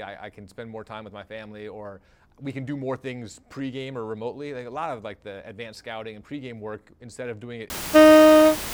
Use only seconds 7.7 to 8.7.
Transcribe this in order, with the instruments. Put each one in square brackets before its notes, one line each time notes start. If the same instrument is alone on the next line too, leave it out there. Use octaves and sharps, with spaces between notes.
[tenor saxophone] D#4